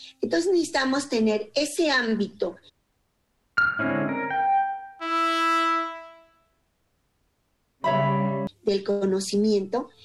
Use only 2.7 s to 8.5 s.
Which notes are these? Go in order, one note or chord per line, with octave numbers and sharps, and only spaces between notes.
F6
D3 G#3 C4 C#4 E4
A#4
G5
E4
C#3 G3 C#5 E5 B5